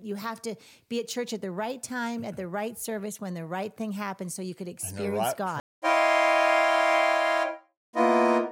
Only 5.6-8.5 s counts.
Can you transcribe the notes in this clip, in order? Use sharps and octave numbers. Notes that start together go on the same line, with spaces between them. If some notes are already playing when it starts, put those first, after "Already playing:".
E4 C#5 D#5 F5 G5 C6
A#3 B3 E4 F4 A#4 D#5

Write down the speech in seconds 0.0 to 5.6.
You have to be at church at the right time, at the right service, when the right thing happens, so you could And the experience right God.